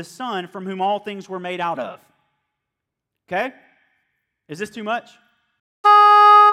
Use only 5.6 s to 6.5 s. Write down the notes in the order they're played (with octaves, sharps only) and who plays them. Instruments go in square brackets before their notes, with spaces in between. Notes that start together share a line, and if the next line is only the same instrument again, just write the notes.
[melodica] G#4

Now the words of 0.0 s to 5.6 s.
the Son from whom all things were made out of. Okay? Is this too much?